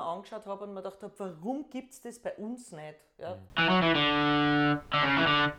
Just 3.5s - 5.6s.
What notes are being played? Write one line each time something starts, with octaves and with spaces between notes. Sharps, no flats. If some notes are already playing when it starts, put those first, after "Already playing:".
E3
F#3
E3
D3
D3
C#3
E3
D3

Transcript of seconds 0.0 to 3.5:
angeschaut habe und mir gedacht habe, warum gibt es das bei uns nicht? Ja, mhm.